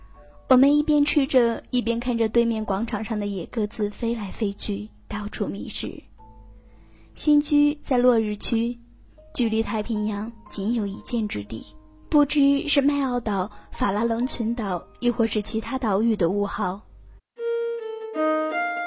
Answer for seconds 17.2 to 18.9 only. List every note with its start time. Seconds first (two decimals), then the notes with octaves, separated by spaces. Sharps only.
17.38 A#4
17.80 A4
18.15 D#4
18.53 F5